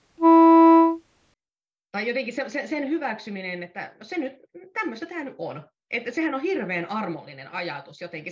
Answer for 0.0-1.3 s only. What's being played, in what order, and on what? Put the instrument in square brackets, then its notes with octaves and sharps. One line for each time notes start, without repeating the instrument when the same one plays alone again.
[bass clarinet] E4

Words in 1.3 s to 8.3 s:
tai jotenkin se, se, sen hyväksyminen, että se nyt, tämmöistä tämä nyt on. Että sehän on hirveän armollinen ajatus jotenkin.